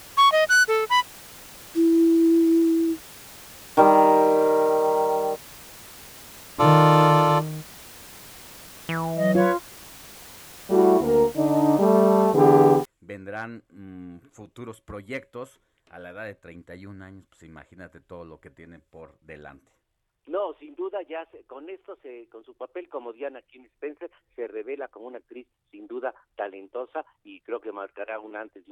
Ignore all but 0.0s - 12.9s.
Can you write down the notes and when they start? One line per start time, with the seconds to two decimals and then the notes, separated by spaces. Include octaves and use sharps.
0.17 C#6
0.32 D#5
0.49 F#6
0.68 A4
0.90 B5
1.75 E4
3.77 D#3 G3
6.59 D#3 F4 A4 D5
8.89 E3
9.16 F#3 D#5
9.35 F4 B4 C#5
10.70 G3 A3 E4 F#4
11.01 D2 A#3 A#4
11.36 D3 D4 D#4
11.80 G3 A3
12.35 D3 E3 B3 G4 G#4